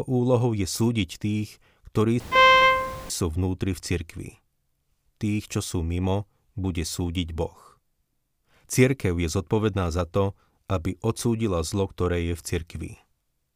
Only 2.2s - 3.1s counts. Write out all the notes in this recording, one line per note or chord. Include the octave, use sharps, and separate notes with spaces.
C5